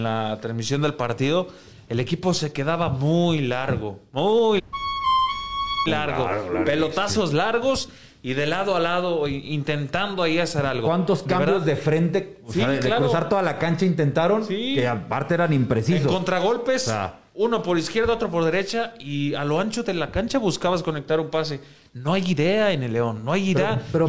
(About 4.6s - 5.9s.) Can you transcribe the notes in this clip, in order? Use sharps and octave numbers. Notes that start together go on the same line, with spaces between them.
C#6
C#6
C6
C#6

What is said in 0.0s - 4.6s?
la transmisión del partido, el equipo se quedaba muy largo, muy